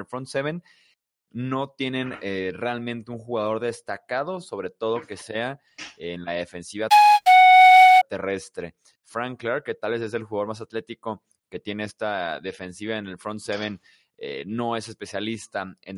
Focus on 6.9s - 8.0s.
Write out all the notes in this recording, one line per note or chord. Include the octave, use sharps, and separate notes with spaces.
G#5
F#5